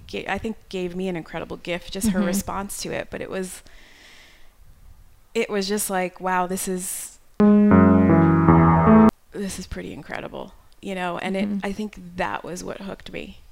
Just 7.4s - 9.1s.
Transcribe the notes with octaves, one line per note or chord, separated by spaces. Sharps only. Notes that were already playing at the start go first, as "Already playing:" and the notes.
Already playing: G#3
F#2
E3
E2
A3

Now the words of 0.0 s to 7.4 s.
I think gave me an incredible gift, just her Mhm. response to it. But it was, it was just like, wow, this is,